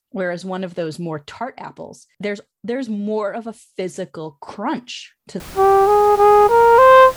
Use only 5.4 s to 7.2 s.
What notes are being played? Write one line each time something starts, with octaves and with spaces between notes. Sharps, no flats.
G4
G#4
G#4
A#4
C5